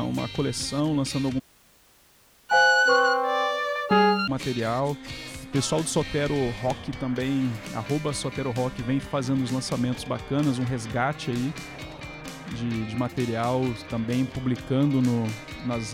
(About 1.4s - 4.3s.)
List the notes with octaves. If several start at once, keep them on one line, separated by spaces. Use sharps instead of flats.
C5 F5 G#5 F#6
C4 B4 C#6
D5
G3 G#4 F6